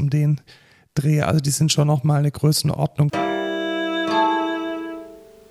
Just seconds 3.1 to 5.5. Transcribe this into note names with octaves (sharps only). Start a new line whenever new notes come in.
G3 A#3 E4
A3 G#4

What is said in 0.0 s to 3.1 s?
um den Dreh. Also die sind schon noch mal eine Größenordnung